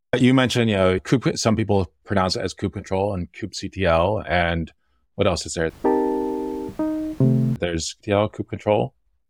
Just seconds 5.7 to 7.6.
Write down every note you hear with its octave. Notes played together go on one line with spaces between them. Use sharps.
C4 D#4 G4 A#4 A5
D#4
C3 D#3 A3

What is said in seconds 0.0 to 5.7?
You mentioned, you know, kube, some people pronounce it as kube control and kubectl. And what else is there?